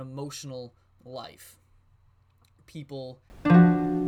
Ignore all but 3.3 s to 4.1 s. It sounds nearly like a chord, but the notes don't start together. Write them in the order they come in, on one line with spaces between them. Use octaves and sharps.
D4 F3 F#4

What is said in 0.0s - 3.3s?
emotional life, people